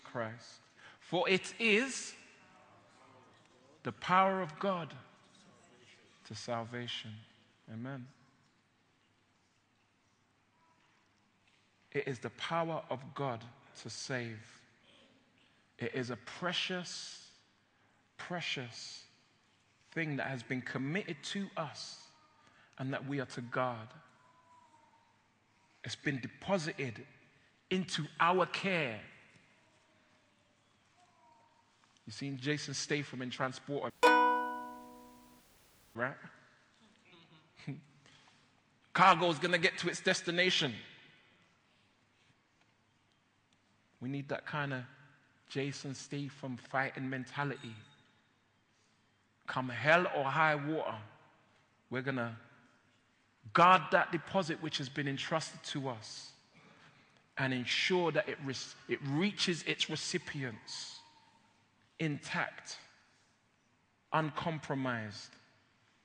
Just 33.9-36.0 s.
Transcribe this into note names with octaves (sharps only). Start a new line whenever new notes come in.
B3 D#4 B4